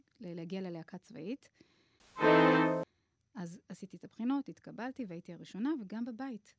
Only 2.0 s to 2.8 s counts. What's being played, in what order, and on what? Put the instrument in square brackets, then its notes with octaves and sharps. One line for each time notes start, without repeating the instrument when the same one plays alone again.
[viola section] E3 C4 D#4 A4 C5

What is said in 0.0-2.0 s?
להגיע ללהקה צבאית.